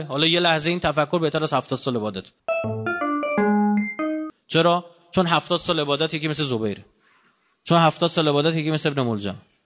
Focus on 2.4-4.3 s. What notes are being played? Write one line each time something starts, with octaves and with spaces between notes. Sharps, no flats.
E5
A2
F4
D4
D5
G#3
C7
D#4